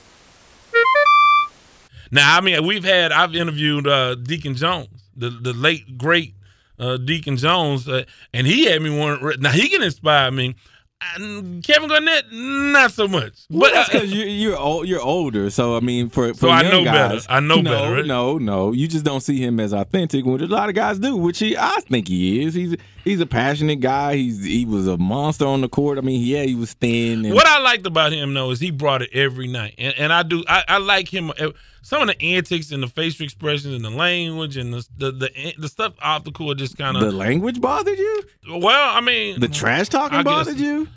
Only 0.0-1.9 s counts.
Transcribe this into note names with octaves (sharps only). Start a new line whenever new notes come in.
A#4
C6
D5
D6